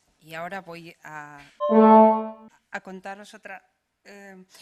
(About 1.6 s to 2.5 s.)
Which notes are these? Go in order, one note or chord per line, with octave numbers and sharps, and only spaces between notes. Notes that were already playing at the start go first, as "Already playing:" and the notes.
Already playing: D5 C6
A3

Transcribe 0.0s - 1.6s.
y ahora voy a,